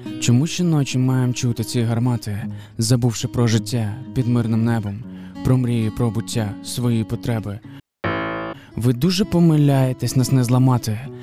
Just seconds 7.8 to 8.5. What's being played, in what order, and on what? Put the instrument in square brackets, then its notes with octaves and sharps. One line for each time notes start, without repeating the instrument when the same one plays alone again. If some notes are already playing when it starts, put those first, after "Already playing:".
[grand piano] A1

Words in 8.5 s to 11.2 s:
Ви дуже помиляєтесь нас не зламати,